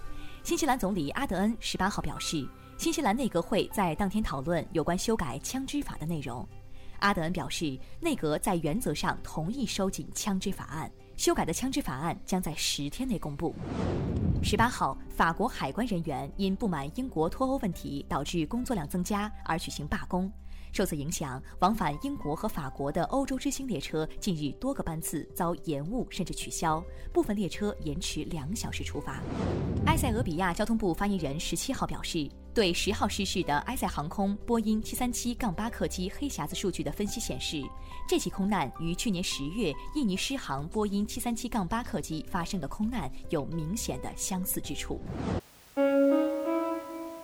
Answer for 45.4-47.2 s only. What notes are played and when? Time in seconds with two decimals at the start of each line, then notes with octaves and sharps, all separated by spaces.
45.77 C#4
46.11 D#4
46.45 E4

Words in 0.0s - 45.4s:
新西兰总理阿德恩十八号表示，新西兰内阁会在当天讨论有关修改枪支法的内容。阿德恩表示，内阁在原则上同意收紧枪支法案，修改的枪支法案将在十天内公布。十八号，法国海关人员因不满英国脱欧问题导致工作量增加而举行罢工。受此影响，往返英国和法国的欧洲之星列车近日多个班次遭延误甚至取消，部分列车延迟两小时出发。埃塞俄比亚交通部发言人十七号表示，对十号失事的埃塞航空波音七三七杠八客机黑匣子数据的分析显示，这起空难与去年十月印尼狮航波音七三七杠八客机发生的空难有明显的相似之处。